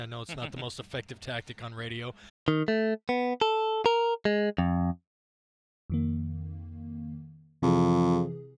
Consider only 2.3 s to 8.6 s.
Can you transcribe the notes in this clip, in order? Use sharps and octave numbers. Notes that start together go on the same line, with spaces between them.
D#3
A3
B3
A4
A#4
G#3
F2
F2 D#3 A#3
F2 C3 E3 G#4